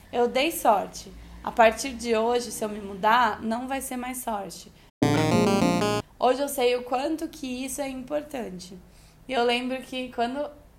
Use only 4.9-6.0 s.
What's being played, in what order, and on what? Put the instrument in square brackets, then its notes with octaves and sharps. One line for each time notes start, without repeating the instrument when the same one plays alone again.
[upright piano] A#1 [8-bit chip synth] D3
[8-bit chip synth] D#3
[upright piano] A#2 G#3 [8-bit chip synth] F3
[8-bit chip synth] G3
[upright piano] A#1 [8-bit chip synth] F3
[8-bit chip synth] G#3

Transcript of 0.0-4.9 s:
Eu dei sorte. A partir de hoje, se eu me mudar, não vai ser mais sorte.